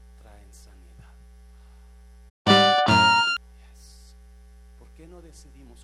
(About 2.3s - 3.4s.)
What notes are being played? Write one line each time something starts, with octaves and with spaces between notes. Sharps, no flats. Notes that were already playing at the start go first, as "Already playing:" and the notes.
G#2 G3 D5 F#5
F#2 A2 A#5 F6